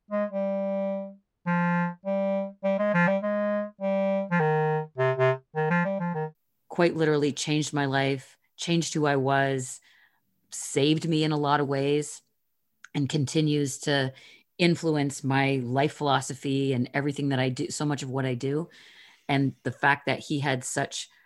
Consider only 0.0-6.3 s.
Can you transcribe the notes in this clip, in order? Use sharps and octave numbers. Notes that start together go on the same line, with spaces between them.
G#3
G3
F3
G3
G3
G#3
F3
G3
G#3
G3
F3
D#3
C3
C3
D#3
F3
G3
F3
D#3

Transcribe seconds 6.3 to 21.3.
quite literally changed my life changed who i was saved me in a lot of ways and continues to influence my life philosophy and everything that i do so much of what i do. And the fact that he had such